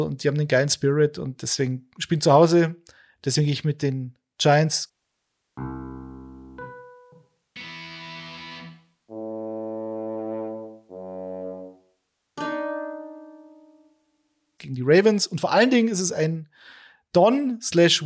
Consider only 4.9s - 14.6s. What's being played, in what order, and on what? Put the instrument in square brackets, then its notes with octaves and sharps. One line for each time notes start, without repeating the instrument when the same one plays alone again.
[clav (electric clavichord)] C2
B4
[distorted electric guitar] E3 B3
[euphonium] A2
F#2
[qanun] D4 D#4